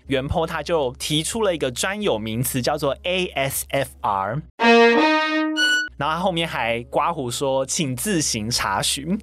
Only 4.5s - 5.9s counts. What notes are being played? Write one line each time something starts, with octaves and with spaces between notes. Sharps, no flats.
A#3
D#4
F#6